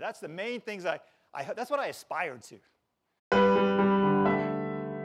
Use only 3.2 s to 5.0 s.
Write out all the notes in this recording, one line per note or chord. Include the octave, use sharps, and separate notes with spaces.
G3 B4
G3
G3
D3
A3 E5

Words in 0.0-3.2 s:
That's the main things I, I that's what I aspired to.